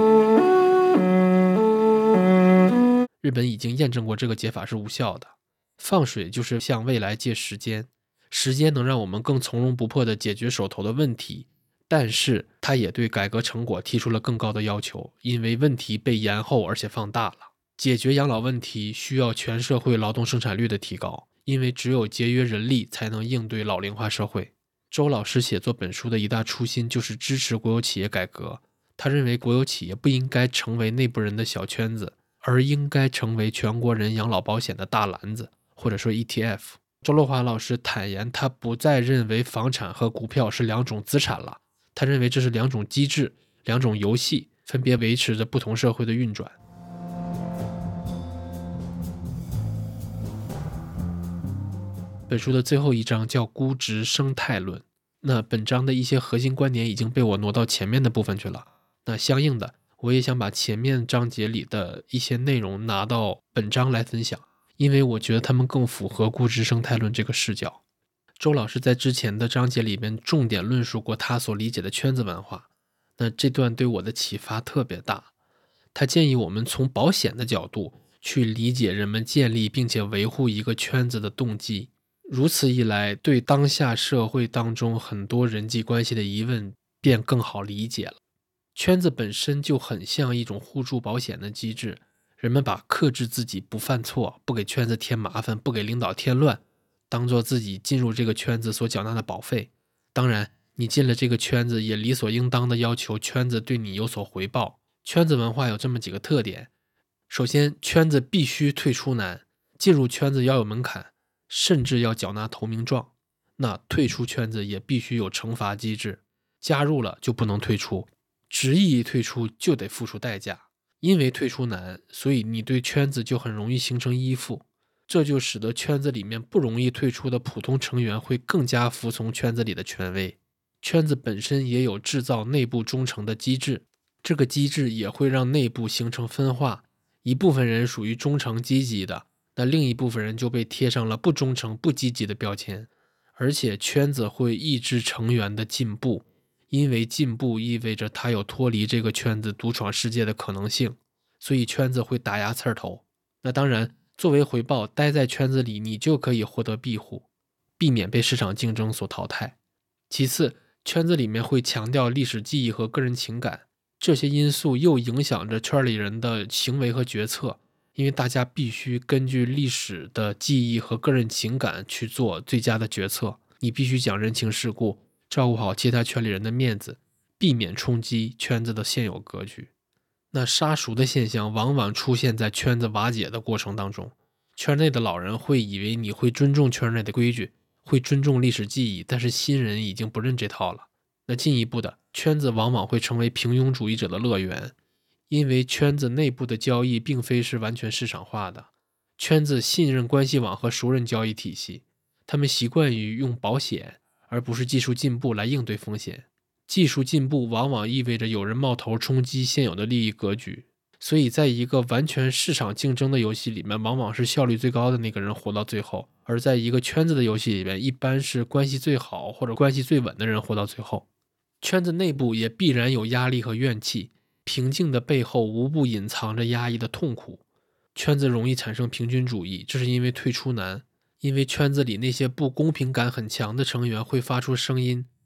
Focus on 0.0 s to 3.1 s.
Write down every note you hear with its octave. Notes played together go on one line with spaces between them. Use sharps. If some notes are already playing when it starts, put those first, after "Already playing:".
Already playing: A3
F#4
F#3
A3
F#3
B3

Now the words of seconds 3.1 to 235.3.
日本已经验证过这个解法是无效的。放水就是向未来借时间，时间能让我们更从容不迫地解决手头的问题，但是它也对改革成果提出了更高的要求，因为问题被延后而且放大了。解决养老问题需要全社会劳动生产率的提高，因为只有节约人力才能应对老龄化社会。周老师写作本书的一大初心就是支持国有企业改革，他认为国有企业不应该成为内部人的小圈子。而应该成为全国人养老保险的大篮子，或者说 ETF。周洛华老师坦言，他不再认为房产和股票是两种资产了，他认为这是两种机制、两种游戏，分别维持着不同社会的运转。本书的最后一章叫估值生态论，那本章的一些核心观点已经被我挪到前面的部分去了，那相应的。我也想把前面章节里的一些内容拿到本章来分享，因为我觉得他们更符合估值生态论这个视角。周老师在之前的章节里边重点论述过他所理解的圈子文化，那这段对我的启发特别大。他建议我们从保险的角度去理解人们建立并且维护一个圈子的动机，如此一来，对当下社会当中很多人际关系的疑问便更好理解了。圈子本身就很像一种互助保险的机制，人们把克制自己不犯错、不给圈子添麻烦、不给领导添乱，当做自己进入这个圈子所缴纳的保费。当然，你进了这个圈子，也理所应当的要求圈子对你有所回报。圈子文化有这么几个特点：首先，圈子必须退出难，进入圈子要有门槛，甚至要缴纳投名状。那退出圈子也必须有惩罚机制，加入了就不能退出。执意退出就得付出代价，因为退出难，所以你对圈子就很容易形成依附，这就使得圈子里面不容易退出的普通成员会更加服从圈子里的权威。圈子本身也有制造内部忠诚的机制，这个机制也会让内部形成分化，一部分人属于忠诚积极的，那另一部分人就被贴上了不忠诚不积极的标签，而且圈子会抑制成员的进步。因为进步意味着他有脱离这个圈子、独闯世界的可能性，所以圈子会打压刺儿头。那当然，作为回报，待在圈子里，你就可以获得庇护，避免被市场竞争所淘汰。其次，圈子里面会强调历史记忆和个人情感，这些因素又影响着圈里人的行为和决策，因为大家必须根据历史的记忆和个人情感去做最佳的决策。你必须讲人情世故。照顾好其他圈里人的面子，避免冲击圈子的现有格局。那杀熟的现象往往出现在圈子瓦解的过程当中。圈内的老人会以为你会尊重圈内的规矩，会尊重历史记忆，但是新人已经不认这套了。那进一步的，圈子往往会成为平庸主义者的乐园，因为圈子内部的交易并非是完全市场化的。圈子信任关系网和熟人交易体系，他们习惯于用保险。而不是技术进步来应对风险，技术进步往往意味着有人冒头冲击现有的利益格局，所以在一个完全市场竞争的游戏里面，往往是效率最高的那个人活到最后；而在一个圈子的游戏里面，一般是关系最好或者关系最稳的人活到最后。圈子内部也必然有压力和怨气，平静的背后无不隐藏着压抑的痛苦。圈子容易产生平均主义，这是因为退出难。因为圈子里那些不公平感很强的成员会发出声音，